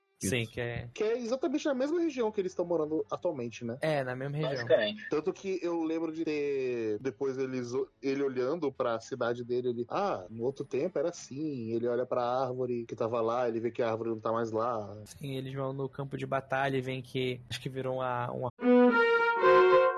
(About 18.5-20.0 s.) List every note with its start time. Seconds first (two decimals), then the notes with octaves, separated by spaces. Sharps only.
18.63 B3
18.93 A#4
19.37 F#4 A#4 C5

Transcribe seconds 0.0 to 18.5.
Sim, que é. Que é exatamente na mesma região que eles estão morando atualmente, né? É, na mesma região. Basicamente. Tanto que eu lembro de ter. Depois eles, ele olhando pra cidade dele, ele. Ah, no outro tempo era assim. Ele olha pra árvore que tava lá, ele vê que a árvore não tá mais lá. Sim, eles vão no campo de batalha e veem que acho que virou uma, uma